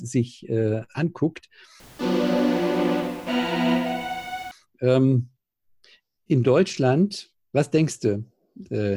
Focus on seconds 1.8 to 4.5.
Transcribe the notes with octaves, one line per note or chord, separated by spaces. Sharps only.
F3 F#3 B3 D4
F3 B3 E4 A#5 F6 F#6
F#5